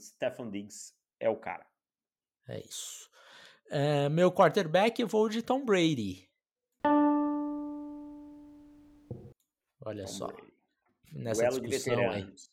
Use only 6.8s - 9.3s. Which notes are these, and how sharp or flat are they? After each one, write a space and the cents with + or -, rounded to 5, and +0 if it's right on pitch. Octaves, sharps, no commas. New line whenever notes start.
D4 +0 A5 +0